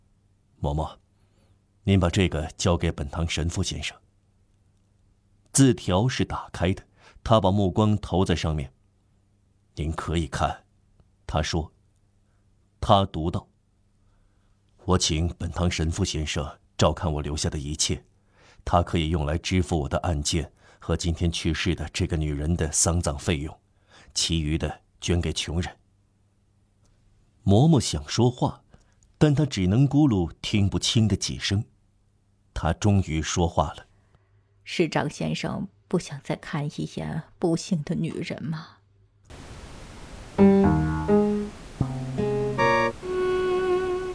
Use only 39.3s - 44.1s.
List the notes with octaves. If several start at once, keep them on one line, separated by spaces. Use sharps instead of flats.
G3
D#2
G#3
C3 B3
G#3 G#4
A#2 A#4 C#5 A#5 D6
F#4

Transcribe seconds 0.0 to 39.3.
：“嬷嬷，您把这个交给本堂神父先生。”字条是打开的，他把目光投在上面。您可以看，他说。他读道：“我请本堂神父先生照看我留下的一切，他可以用来支付我的案件和今天去世的这个女人的丧葬费用，其余的捐给穷人。”嬷嬷想说话，但她只能咕噜听不清的几声。她终于说话了：“市长先生不想再看一眼不幸的女人吗